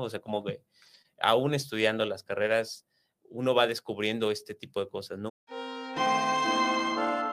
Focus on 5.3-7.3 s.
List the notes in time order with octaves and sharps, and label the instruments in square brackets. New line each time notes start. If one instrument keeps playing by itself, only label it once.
[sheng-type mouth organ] C4 [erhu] A#4
[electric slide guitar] D#3 A3 G5 [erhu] C5 [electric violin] C6 C7
[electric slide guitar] A#3 D#4 E4
[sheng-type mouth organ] D4 A4 F5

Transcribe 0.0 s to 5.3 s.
O sea, como que aún estudiando las carreras, uno va descubriendo este tipo de cosas, ¿no?